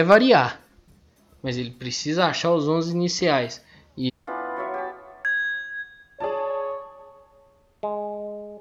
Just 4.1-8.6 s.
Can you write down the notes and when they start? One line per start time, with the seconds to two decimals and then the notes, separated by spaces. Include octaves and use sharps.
4.27 E3 B3 D4 F4
4.57 F#3 C#5 E5
4.74 G4 A5
5.25 G#6
6.20 G#4 C#5 D5 A5
7.83 G#3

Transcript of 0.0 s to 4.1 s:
variar, mas ele precisa achar os 11 iniciais. E